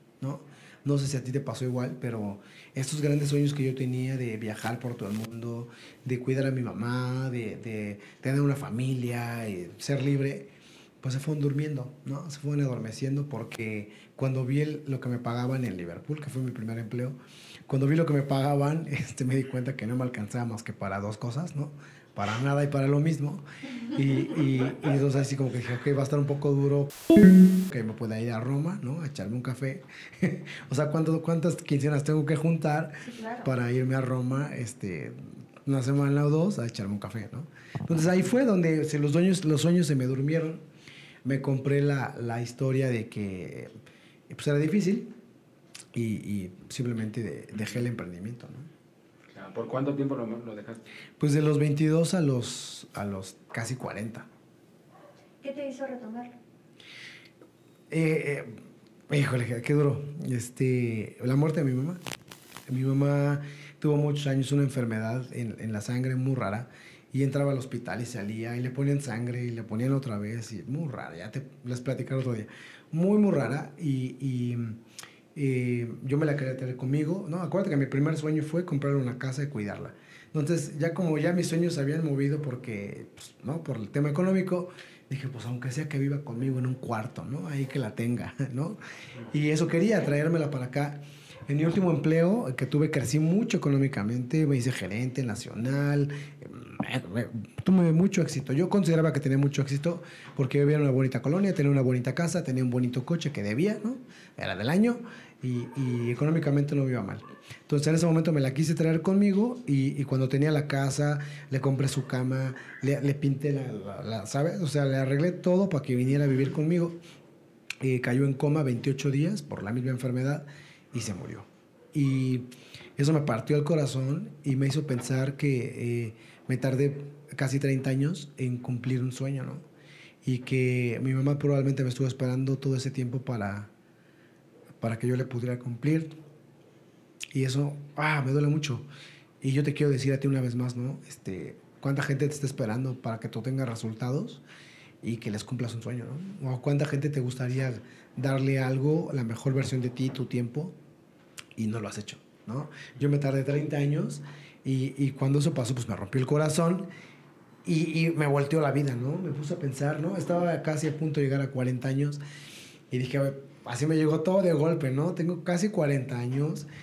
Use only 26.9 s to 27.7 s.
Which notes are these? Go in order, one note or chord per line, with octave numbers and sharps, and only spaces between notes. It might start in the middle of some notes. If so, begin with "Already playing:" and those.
E4
G#3
F#3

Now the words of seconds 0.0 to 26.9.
¿no? No sé si a ti te pasó igual, pero estos grandes sueños que yo tenía de viajar por todo el mundo, de cuidar a mi mamá, de, de tener una familia, y ser libre, pues se fueron durmiendo, ¿no? Se fueron adormeciendo porque cuando vi el- lo que me pagaban en Liverpool, que fue mi primer empleo, cuando vi lo que me pagaban, este, me di cuenta que no me alcanzaba más que para dos cosas, ¿no? Para nada y para lo mismo. Y, y, y entonces así como que dije, ok, va a estar un poco duro